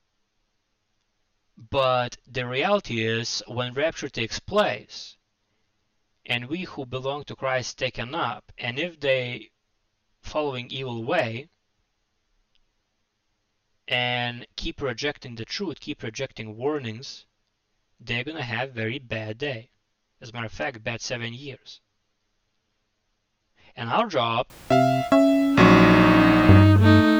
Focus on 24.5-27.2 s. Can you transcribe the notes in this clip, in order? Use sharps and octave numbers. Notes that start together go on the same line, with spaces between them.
C3 E5 F5
C#4 E5
A#1 F#3 D#4 C#6
G2
A3 D#4